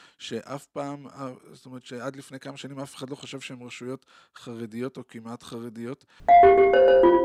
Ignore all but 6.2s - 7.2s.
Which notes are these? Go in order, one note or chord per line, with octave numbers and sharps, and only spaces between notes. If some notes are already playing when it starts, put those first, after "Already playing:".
F5
G4
G4
C5
C5
F4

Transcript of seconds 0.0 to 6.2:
שאף פעם, אה, זאת אומרת שעד לפני כמה שנים אף אחד לא חשב שהן רשויות חרדיות או כמעט חרדיות,